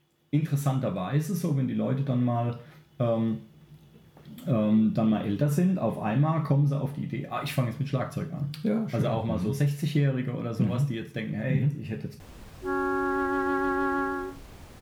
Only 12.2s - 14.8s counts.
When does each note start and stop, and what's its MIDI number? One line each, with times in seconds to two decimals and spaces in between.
12.63 14.42 61
12.63 14.28 66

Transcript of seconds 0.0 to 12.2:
interessanterweise, so wenn die Leute dann mal, ähm, ähm, dann mal älter sind, auf einmal kommen sie auf die Idee, ah, ich fange jetzt mit Schlagzeug an. Ja, also auch mal so 60-Jährige oder sowas, die jetzt denken, hey, ich hätte jetzt